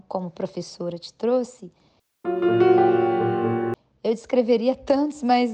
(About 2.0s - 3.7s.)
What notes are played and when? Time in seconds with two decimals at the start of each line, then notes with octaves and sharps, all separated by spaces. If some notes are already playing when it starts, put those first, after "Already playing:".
2.24 F#3 F4
2.42 F4
2.48 A#2
2.60 F#4
2.72 F#3
2.78 G4
2.96 F#3
3.19 A#2
3.44 A#2